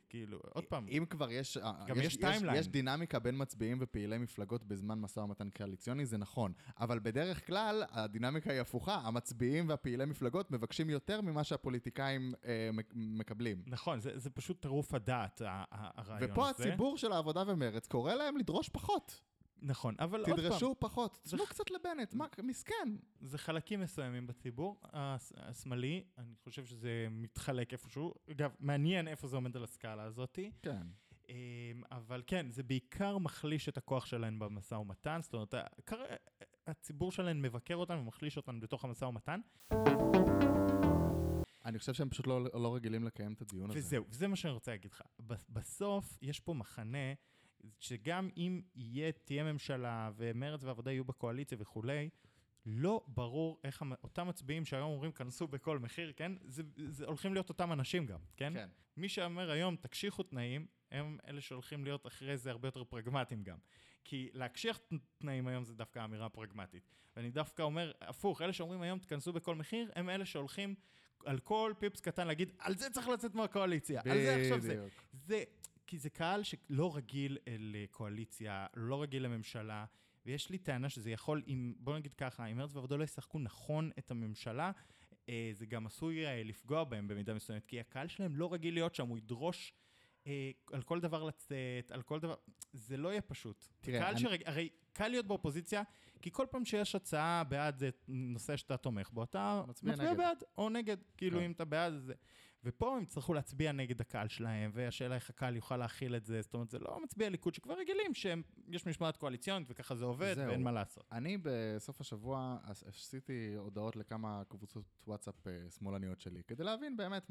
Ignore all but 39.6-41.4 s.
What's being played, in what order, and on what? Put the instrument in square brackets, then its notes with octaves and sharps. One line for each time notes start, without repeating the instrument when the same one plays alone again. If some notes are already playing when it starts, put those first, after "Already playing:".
[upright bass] G2 [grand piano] A3
[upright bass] C#3
[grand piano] C2 [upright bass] C#3
[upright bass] F#3
[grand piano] G2 [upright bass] B3
[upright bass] C#4
[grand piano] G2 [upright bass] D4
[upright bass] C#4
[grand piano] E1 [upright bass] D4
[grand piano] E1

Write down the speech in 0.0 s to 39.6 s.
כאילו, עוד פעם, אם כבר יש... גם יש timeline. יש דינמיקה בין מצביעים ופעילי מפלגות בזמן משא ומתן קואליציוני, זה נכון. אבל בדרך כלל, הדינמיקה היא הפוכה. המצביעים והפעילי מפלגות מבקשים יותר ממה שהפוליטיקאים אה, מק- מקבלים. נכון, זה, זה פשוט טירוף הדעת, הרעיון ופה הזה. הציבור של העבודה ומרץ קורא להם לדרוש פחות. נכון, אבל עוד פעם, תדרשו פחות. זה- תנו קצת לבנט, מה, מסכן. זה חלקים מסוימים בציבור השמאלי, אני חושב שזה מתחלק איפשהו. אגב, מעניין איפה זה עומד על הסקאלה הזאתי. כן. אמ, אבל כן, זה בעיקר מחליש את הכוח שלהן במשא ומתן. זאת אומרת, הציבור שלהן מבקר אותן ומחליש אותן בתוך המשא ומתן.